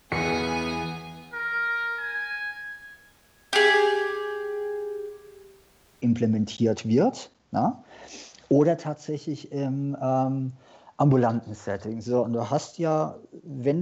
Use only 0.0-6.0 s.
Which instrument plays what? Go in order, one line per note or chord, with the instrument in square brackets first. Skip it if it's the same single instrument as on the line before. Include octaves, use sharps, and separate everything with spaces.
[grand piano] E2 E3 E4 [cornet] B3 [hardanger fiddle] G#4 G#5 [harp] C#7
[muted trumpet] A#4
G#5
[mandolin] G4 G#4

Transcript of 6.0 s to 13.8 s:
implementiert wird, na? oder tatsächlich im ähm, ambulanten Setting. So, und du hast ja, wenn